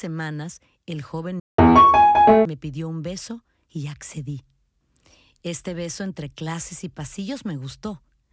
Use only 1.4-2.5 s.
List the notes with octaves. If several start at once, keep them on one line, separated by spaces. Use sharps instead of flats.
E2
C#6
G#5
G#5
A3